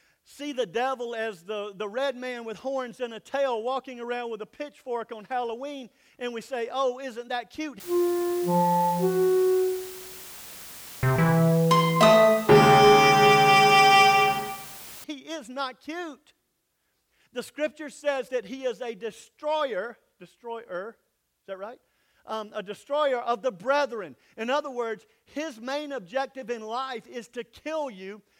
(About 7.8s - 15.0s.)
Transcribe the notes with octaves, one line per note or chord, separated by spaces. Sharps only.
F4
F3
F#4
C3
E3
C6
A3 E5 D#6
D#2 C#3 G#3 G4